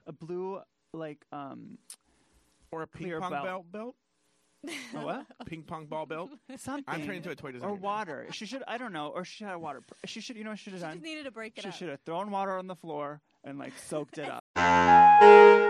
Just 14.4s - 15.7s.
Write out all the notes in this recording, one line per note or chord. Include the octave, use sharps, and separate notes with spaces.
F2
G#5
G#3 G#4 A#4